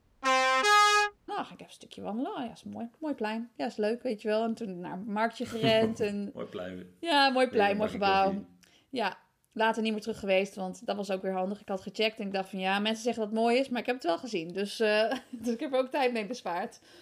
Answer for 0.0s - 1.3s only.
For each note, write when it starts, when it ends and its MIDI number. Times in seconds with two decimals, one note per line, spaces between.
0.24 0.60 60
0.63 1.04 68